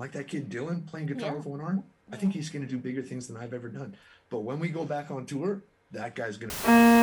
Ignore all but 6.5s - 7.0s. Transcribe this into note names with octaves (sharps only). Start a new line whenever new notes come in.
A#3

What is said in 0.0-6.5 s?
Like that kid Dylan playing guitar yeah. with one arm. I think he's going to do bigger things than I've ever done. But when we go back on tour, that guy's going